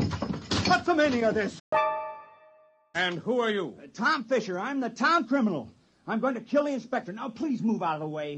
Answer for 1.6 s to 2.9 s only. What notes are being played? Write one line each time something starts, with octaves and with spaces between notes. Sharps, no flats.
D#5 A5 D6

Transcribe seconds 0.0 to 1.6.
What's the meaning of this?